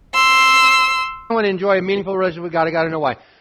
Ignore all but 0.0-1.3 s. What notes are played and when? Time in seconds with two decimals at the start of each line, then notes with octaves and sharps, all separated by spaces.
0.14 C6 E6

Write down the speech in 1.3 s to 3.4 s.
want to enjoy a meaningful relationship with God, I've got to know why.